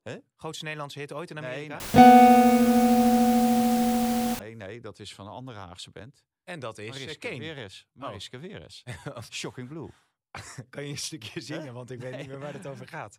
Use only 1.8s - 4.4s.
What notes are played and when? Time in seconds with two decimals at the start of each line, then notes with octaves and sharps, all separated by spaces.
1.94 A#3 B3 F#5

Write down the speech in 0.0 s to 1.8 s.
Grootste Nederlandse hit ooit in Amerika.